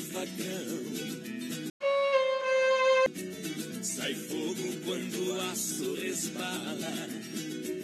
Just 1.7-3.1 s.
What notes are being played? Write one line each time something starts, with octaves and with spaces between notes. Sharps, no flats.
C#5
C5
C5